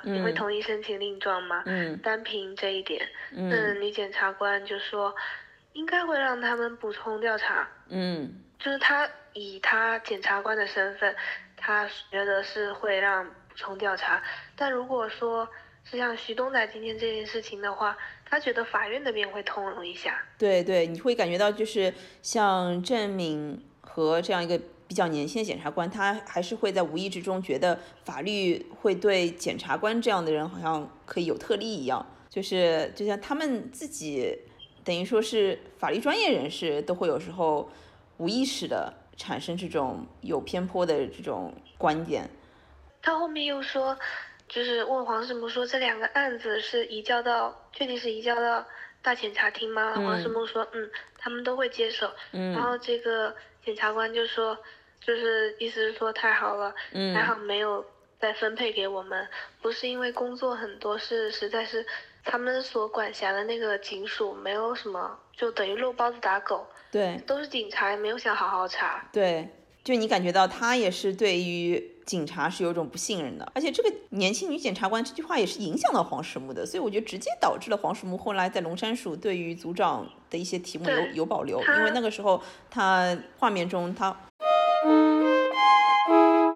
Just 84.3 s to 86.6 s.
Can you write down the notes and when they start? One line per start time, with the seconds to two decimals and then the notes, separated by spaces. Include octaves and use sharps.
84.42 D#5 F5
84.84 D#4 A4
85.24 C5
85.54 G#5 C6
86.07 E4 G#4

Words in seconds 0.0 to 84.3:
你会同意申请令状吗？嗯，单凭这一点，嗯，女检察官就说。应该会让他们补充调查。嗯，就是他以他检察官的身份，他觉得是会让补充调查。但如果说是像徐东仔今天这件事情的话，他觉得法院那边会通融一下。对对，你会感觉到就是像郑敏和这样一个比较年轻的检察官，他还是会在无意之中觉得法律会对检察官这样的人好像可以有特例一样，就是就像他们自己等于说是法律专业人士，都会有时候无意识的产生这种有偏颇的这种观点。他后面又说。就是问黄世木说这两个案子是移交到，确定是移交到大检察厅吗？黄世木说，嗯，他们都会接手。嗯，然后这个检察官就说，就是意思是说太好了，嗯，还好没有再分配给我们，不是因为工作很多，是实在是他们所管辖的那个警署没有什么，就等于肉包子打狗。对，都是警察，没有想好好查。对，就你感觉到他也是对于。警察是有种不信任的，而且这个年轻女检察官这句话也是影响到黄石木的，所以我觉得直接导致了黄石木后来在龙山署对于组长的一些题目有有保留，因为那个时候他画面中他